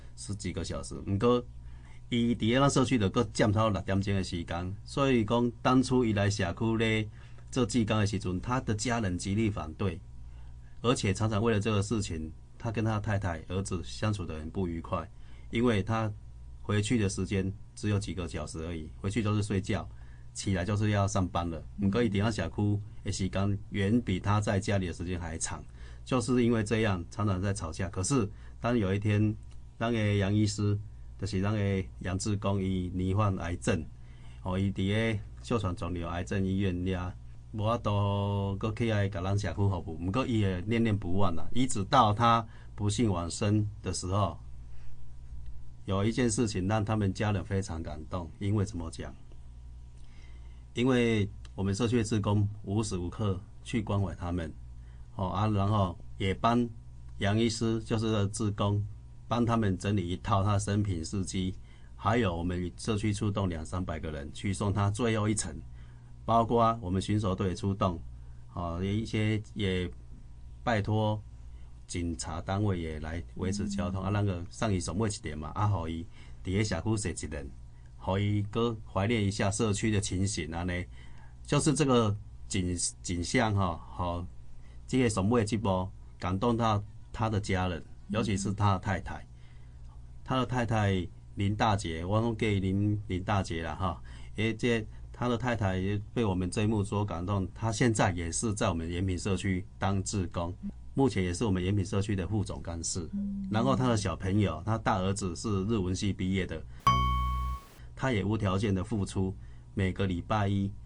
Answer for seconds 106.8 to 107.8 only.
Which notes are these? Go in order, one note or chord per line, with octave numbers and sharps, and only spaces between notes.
B1 C#6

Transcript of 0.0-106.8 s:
十几个小时。毋过伊伫个社区的搁占超六点钟的时间，所以讲当初伊来社区咧做志工的时阵，他的家人极力反对，而且常常为了这个事情，他跟他太太、儿子相处得很不愉快，因为他回去的时间只有几个小时而已，回去都是睡觉。起来就是要上班了，唔可以顶下社区的时间远比他在家里的时间还长，就是因为这样常常在吵架。可是当有一天，那个杨医师就是那个杨志刚伊罹患癌症，哦，伊伫个哮喘肿瘤癌症医院俩，无法度搁起来甲咱社区服务，唔过伊也念念不忘啦，一直到他不幸往生的时候，有一件事情让他们家人非常感动，因为怎么讲？因为我们社区的职工无时无刻去关怀他们，哦啊，然后也帮杨医师就是职工帮他们整理一套他的生平事迹，还有我们社区出动两三百个人去送他最后一程，包括我们巡守队出动，哦，有一些也拜托警察单位也来维持交通，啊，那个上一送尾一点嘛，啊，可以底下社区设一人。可以哥怀念一下社区的情形啊，呢，就是这个景景象哈，好，这个什么节目感动到他的家人，尤其是他的太太，他的太太林大姐，我拢给林林大姐了哈，诶，这他的太太也被我们这一幕所感动，他现在也是在我们延平社区当志工，目前也是我们延平社区的副总干事，然后他的小朋友，他大儿子是日文系毕业的。